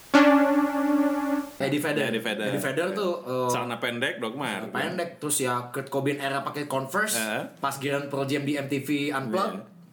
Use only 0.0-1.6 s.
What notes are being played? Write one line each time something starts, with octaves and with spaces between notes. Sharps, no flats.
C#4 D4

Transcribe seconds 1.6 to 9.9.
Eddie Vedder. Eddie Vedder. Eddie Vedder tuh eh, Celana pendek, Dogmar. pendek terus ya Kurt Cobain era pakai Converse Eh. pas giliran Pearl Jam di MTV Unplugged